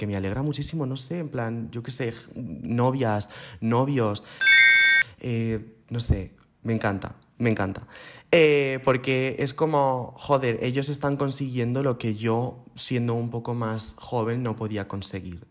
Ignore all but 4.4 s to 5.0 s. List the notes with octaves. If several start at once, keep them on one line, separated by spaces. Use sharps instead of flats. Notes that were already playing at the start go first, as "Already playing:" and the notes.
G6
C#7
A#6
C7